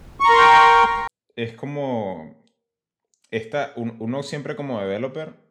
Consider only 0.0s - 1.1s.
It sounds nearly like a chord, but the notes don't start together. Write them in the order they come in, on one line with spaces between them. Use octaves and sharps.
C#6 A#5 A#4 C6 G5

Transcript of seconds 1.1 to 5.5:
es como esta, uno siempre como developer